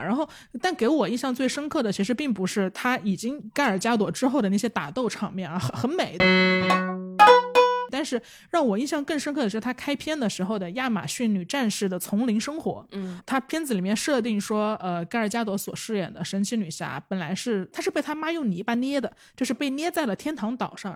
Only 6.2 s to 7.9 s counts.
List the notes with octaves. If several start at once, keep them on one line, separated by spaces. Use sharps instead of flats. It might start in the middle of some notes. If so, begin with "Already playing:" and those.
Already playing: F#3
F#4
G#4
B4
B4